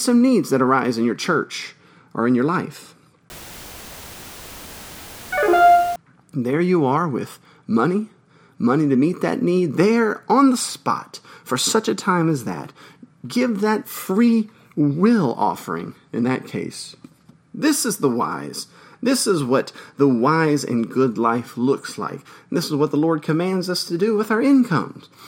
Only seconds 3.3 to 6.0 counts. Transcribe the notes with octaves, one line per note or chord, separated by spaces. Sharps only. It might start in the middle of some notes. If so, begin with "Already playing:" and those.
F#5
D5
G#4
F4
F5